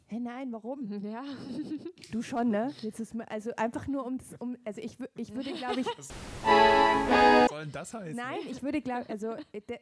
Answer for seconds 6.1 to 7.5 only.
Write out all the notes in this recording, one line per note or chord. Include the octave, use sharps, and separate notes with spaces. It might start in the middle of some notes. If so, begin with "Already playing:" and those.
A3 C#4 E4 G#4 A5 B5
B3 D#4 G#4